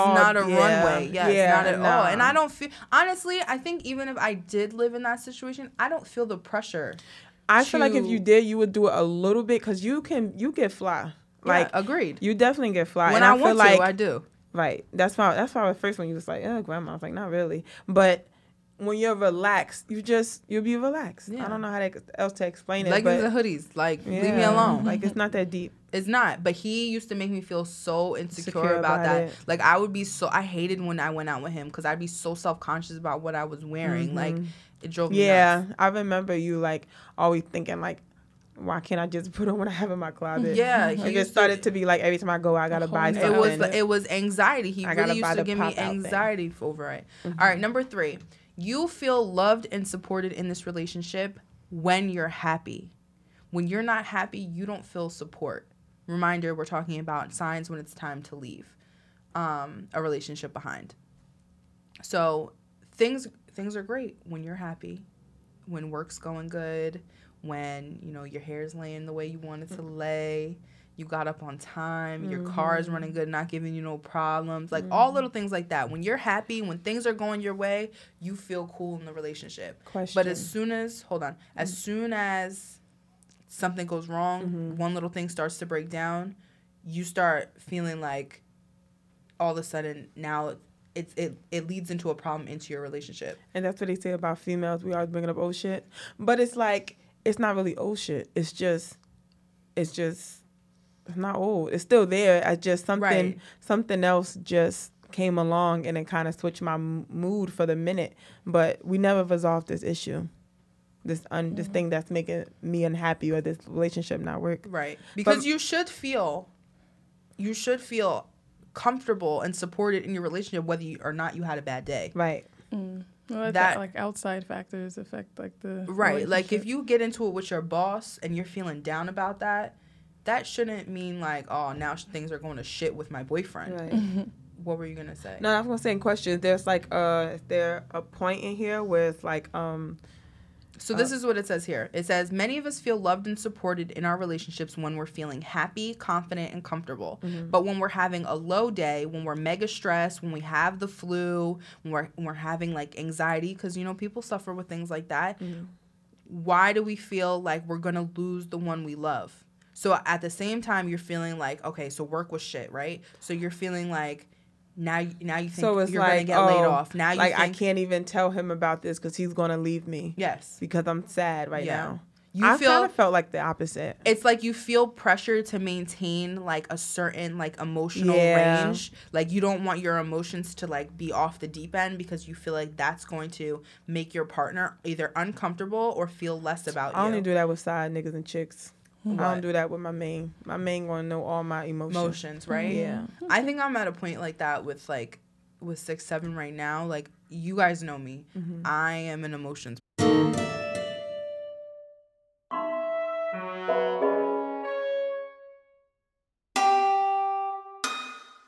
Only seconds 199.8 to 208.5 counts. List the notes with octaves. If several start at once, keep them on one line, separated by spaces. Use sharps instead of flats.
D#3 A#3 D#4 A4
D5 E5
D5
D#4 E5 C6 C#6
F#3
B4 E5 B5
C#4 G#4 D#5 B5
C#5
G4
D#6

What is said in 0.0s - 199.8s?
all- not a yeah, runway. Yes, yeah, not at all. And. I don't feel honestly. I think even if I did live in that situation, I don't feel the pressure. I feel like if you did, you would do it a little bit because you can. You get fly. Like Like agreed. you definitely get fly. When and I, I, feel want like to, I do. Right. That's why. That's why the first one you was like, "Oh, grandma." I was like, "Not really," but when you're relaxed, you just you'll be relaxed. Yeah. I don't know how to, else to explain it, Leggings and hoodies. Like leave me alone. Like it's not that deep. It's not, but he used to make me feel so insecure Secure about, about that. it. Like I would be so I hated when I went out with him because I'd be so self conscious about what I was wearing. Like it drove me Mm-hmm. Yeah, nuts. I remember you like always thinking like, "Why can't I just put on what I have in my closet?" Yeah, he Like it used to- started to be like every time I go, I gotta buy something. It was it was anxiety. He I really used to give me anxiety over it. All right, number three, you feel loved and supported in this relationship when you're happy. When you're not happy, you don't feel support. Reminder: We're talking about signs when it's time to leave um, a relationship behind. So things things are great when you're happy, when work's going good, when you know your hair's laying the way you want it to lay, you got up on time, your car is running mm-hmm. good, not giving you no problems, like all little mm-hmm. things like that. When you're happy, when things are going your way, you feel cool in the relationship. Question. But as soon as hold on, as mm-hmm. soon as something goes wrong, one little thing starts to break down, you start feeling like all of a sudden now it's it, it leads into a problem into your relationship. And that's what they say about females. We always bringing up old shit, but it's like it's not really old shit. It's just, it's just, it's not old. It's still there. I just something, Right. something else just came along and it kind of switched my m- mood for the minute. But we never resolved this issue, this un, this thing that's making me unhappy or this relationship not work. Right. Because But- you should feel you should feel comfortable and supported in your relationship whether you or not you had a bad day. Right. Mm. Well, that, That- like outside factors affect like the Right. Like if you get into it with your boss and you're feeling down about that, that shouldn't mean like, oh, now sh- things are going to shit with my boyfriend. Right. What were you going to say? No, I was gonna say in question. There's like, uh, is there a point in here where it's like, um, So this is what it says here. It says many of us feel loved and supported in our relationships when we're feeling happy, confident, and comfortable. But when we're having a low day, when we're mega stressed, when we have the flu, when we're when we're having like anxiety, because you know people suffer with things like that. Why do we feel like we're gonna lose the one we love? So at the same time, you're feeling like okay, so work was shit, right? So you're feeling like now you- now you think so it's you're like, gonna get oh, laid off. Now you like I can't even tell him about this because he's gonna leave me yes. because I'm sad right Yeah. now. You I feel kind of felt like the opposite. it's like you feel pressure to maintain like a certain like emotional Yeah. range like you don't want your emotions to like be off the deep end because you feel like that's going to make your partner either uncomfortable or feel less about I you I only do that with side niggas and chicks. I don't do that with my main. My main gonna know all my emotions. emotions right Yeah. i think i'm at a point like that with like with six seven right now like you guys know me Mm-hmm. i am an emotions